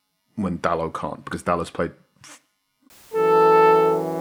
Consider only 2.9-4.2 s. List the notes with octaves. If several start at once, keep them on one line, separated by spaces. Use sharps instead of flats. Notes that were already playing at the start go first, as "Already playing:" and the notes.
F#2 E3 A4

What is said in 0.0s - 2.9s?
when Dalot can't? Because Dalot's played f-